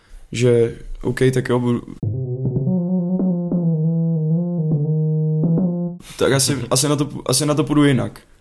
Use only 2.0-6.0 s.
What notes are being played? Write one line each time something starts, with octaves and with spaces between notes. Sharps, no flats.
G#2
C3
B2
C3
B2
C3
F#3
F3
F#3
F3
F#3
F#3
F3
F3
E3
D#3
E3
D#3
E3
F3
D#3
D3
D#3
E3
F#3
F3